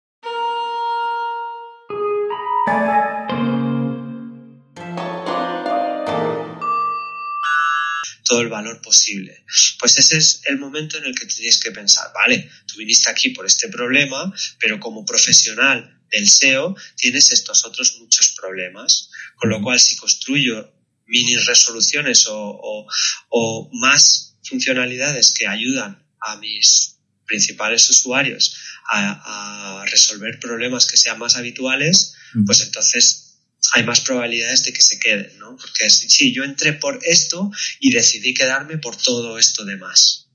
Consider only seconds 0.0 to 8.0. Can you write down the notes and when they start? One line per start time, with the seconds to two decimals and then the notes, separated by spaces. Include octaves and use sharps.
0.24 A#4
1.90 G#4
2.30 A#5 B5
2.67 A3 D5 G#5
2.88 A4 D#5
3.29 C#3 A#3 C5
4.76 F3 E5
4.97 A4 C#5 D#5
5.26 C4 D4 D#4 F4 B4 C5 F#5
5.66 D5 D#5 F5
6.06 A#2 E3 G#3 A#3 A4
6.62 D6
7.43 E6 F#6 G#6 F7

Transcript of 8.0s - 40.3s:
todo el valor posible. Pues ese es el momento en el que tienes que pensar, vale, tú viniste aquí por este problema, pero como profesional del SEO tienes estos otros muchos problemas. Con lo cual, si construyo mini resoluciones o, o más funcionalidades que ayudan a mis principales usuarios a, resolver problemas que sean más habituales, pues entonces hay más probabilidades de que se queden, ¿no? Porque sí, yo entré por esto y decidí quedarme por todo esto demás.